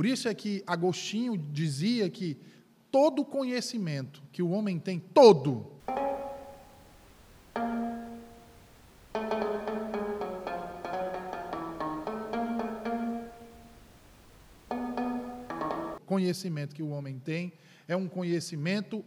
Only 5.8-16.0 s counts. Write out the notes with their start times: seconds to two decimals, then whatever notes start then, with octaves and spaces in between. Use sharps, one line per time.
5.88 C4
5.97 C#4
7.56 A#3
9.15 A3
9.31 A3
9.42 G#3
9.68 A3
9.94 G#3
10.21 F#3
10.47 F3
10.85 F3
10.93 F#3
11.14 F#3
11.33 F3
11.53 E3
11.80 D#3
12.07 A3
12.33 A#3
12.59 A3
12.85 A#3
14.71 B3
14.97 B3
15.50 E3
15.61 D#3
15.71 E3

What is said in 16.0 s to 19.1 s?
conhecimento que o homem tem é um conhecimento